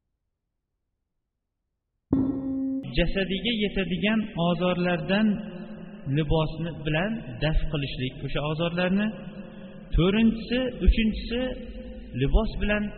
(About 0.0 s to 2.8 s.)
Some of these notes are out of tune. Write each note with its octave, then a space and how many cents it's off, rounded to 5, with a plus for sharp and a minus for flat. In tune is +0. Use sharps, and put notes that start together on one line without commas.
C4 +35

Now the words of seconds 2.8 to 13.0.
jasadiga yetadigan ozorlardan libosni bilan daf qilishlik o'sha ozorlarni. To'rtinchisi uchinchisi libos bilan